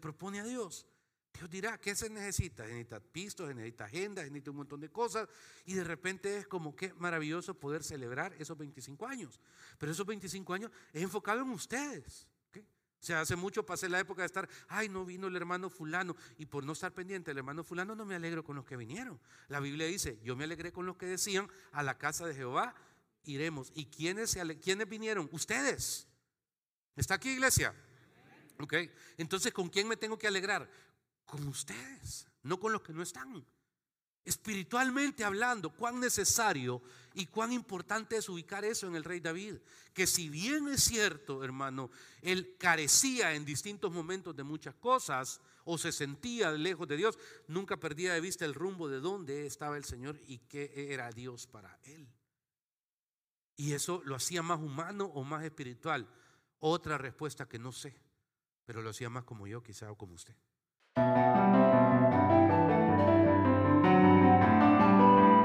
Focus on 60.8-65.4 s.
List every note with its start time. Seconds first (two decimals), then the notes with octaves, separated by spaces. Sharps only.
60.96 B2 E5
61.15 B2 F#5
61.34 G3 F#5
61.53 C4 E5
61.73 B2
61.92 B2
62.11 G2 F#5
62.30 E4 G5
62.49 E3 A5
62.69 A3 F#5
62.88 G2
62.98 D5
63.07 E4
63.26 G2
63.45 C4
63.64 D3
63.84 F#3 F#5
64.03 G2
64.21 C4
64.41 A2 F#5
64.60 D4 F#5
64.79 G3 A5
64.99 B3 B5
65.17 A2